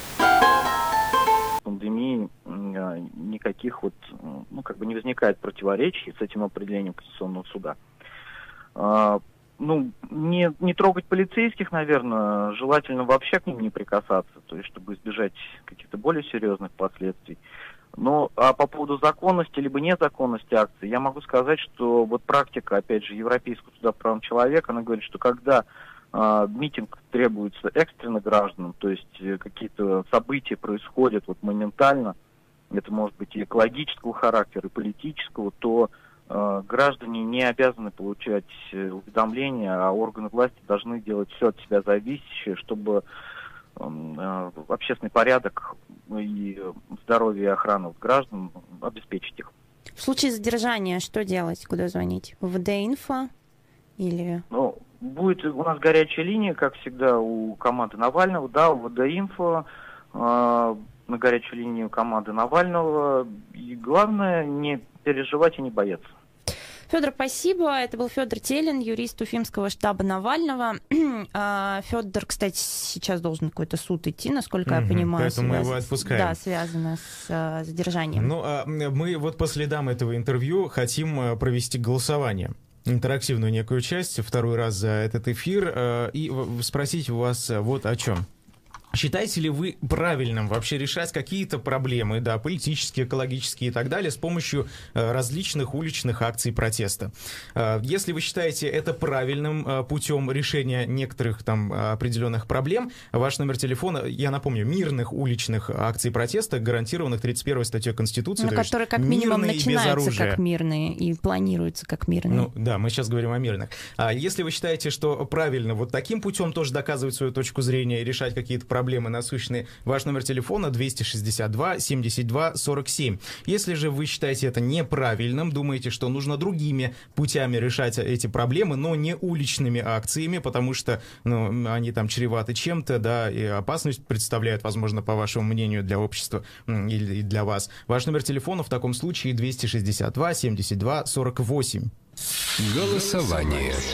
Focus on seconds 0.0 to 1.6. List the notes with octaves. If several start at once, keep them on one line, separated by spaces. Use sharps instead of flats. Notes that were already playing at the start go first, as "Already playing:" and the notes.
E4 G4 F5 F#5
C5 G#5
E5 A#5
A5
C5
A4